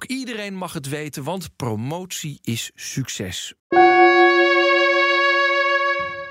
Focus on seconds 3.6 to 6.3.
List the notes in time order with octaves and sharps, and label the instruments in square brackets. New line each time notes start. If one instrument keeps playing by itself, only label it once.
[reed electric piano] F4 F#5 [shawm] C#5